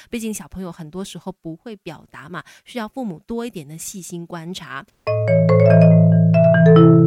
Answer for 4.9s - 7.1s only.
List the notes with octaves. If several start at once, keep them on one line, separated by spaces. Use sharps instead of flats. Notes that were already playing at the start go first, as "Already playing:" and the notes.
A2 D#5
E3 C#5
A2 C5
C#5
E5
E3 D#5
D#5
A2
E3
C3 E5
E5
E3
A4
C3 E4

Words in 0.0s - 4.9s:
毕竟小朋友很多时候不会表达嘛，需要父母多一点的细心观察。